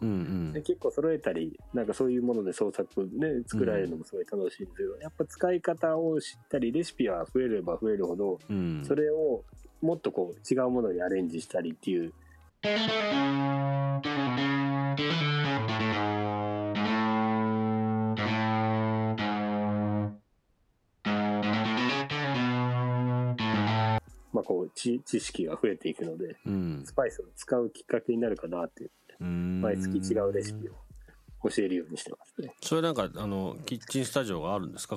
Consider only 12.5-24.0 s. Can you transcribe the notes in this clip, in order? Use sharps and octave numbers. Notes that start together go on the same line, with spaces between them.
G#3
A3
A3
G#3
C#3
D3
C#3
B2
C#3
D3
E3
D3
C#3
A2
A2
A2
G#2
G#2
A2
G#2
A2
G#2
G#2
G#2
A2
A2
B2
C#3
D3
C#3
B2
A2
G#2
A2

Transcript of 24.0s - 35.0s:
まあ、こう知知識が増えていくのでうんスパイスを使うきっかけになるかなっていう毎月違うレシピを教えるようにしてますね。それなんかあのキッチンスタジオがあるんですか？